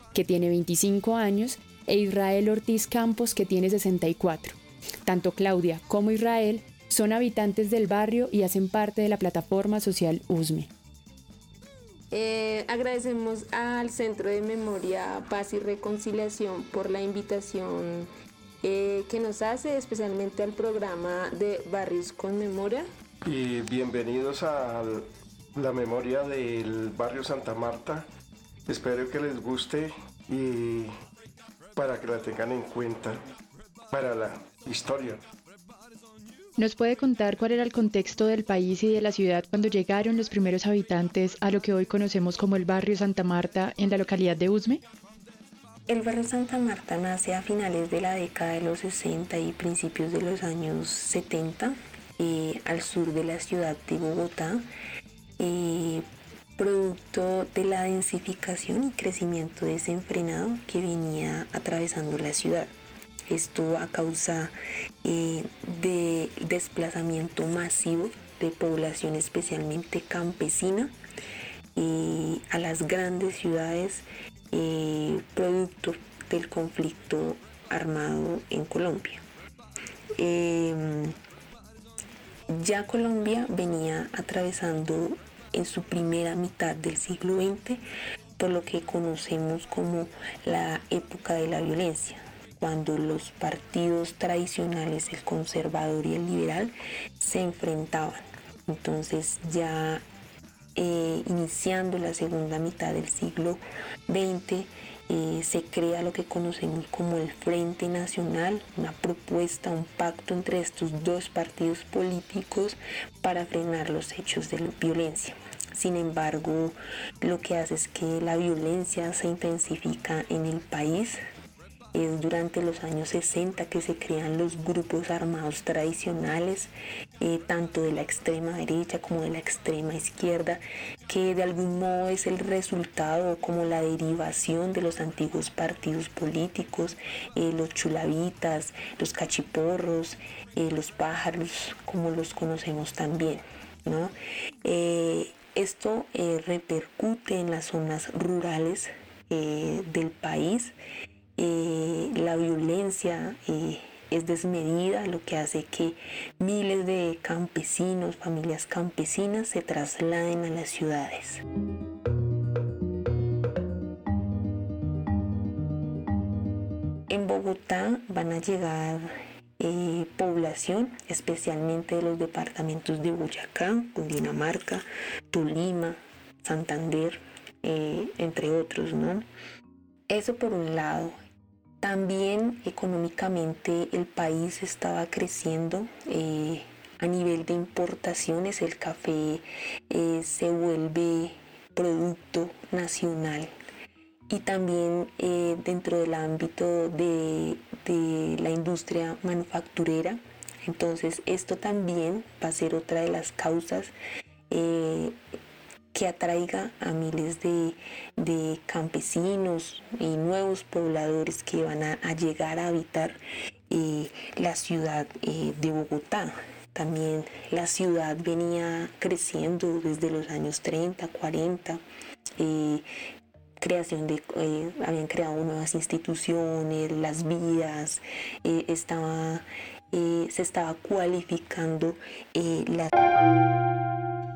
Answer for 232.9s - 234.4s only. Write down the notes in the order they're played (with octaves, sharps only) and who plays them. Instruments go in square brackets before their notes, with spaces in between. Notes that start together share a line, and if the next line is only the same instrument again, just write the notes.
[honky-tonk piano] F4 G5
[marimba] B2 E4